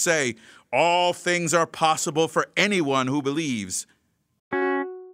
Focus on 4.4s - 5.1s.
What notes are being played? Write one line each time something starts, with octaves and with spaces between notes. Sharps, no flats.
C#4 F#4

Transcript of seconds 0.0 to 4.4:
say, All things are possible for anyone who believes.